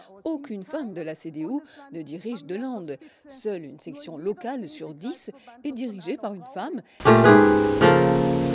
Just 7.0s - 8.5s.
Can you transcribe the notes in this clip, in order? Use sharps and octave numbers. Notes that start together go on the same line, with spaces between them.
A#2 A3 C#4 G4
G#2 G4 G#4 B4
C#3 F3 A#3 A4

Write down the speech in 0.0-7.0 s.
Aucune femme de la CDU ne dirige de Land. Seule une section locale sur 10 est dirigée par une femme